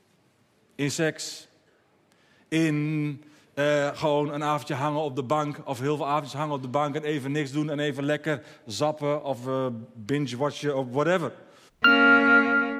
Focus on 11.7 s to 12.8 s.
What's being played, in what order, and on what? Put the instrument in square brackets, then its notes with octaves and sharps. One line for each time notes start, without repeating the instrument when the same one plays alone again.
[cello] A#3 C#4 [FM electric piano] F6